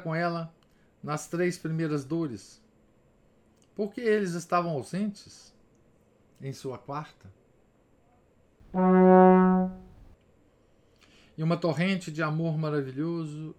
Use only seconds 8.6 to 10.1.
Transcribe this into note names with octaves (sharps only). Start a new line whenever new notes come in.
F#3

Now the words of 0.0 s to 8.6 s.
com ela nas três primeiras dores, porque eles estavam ausentes em sua quarta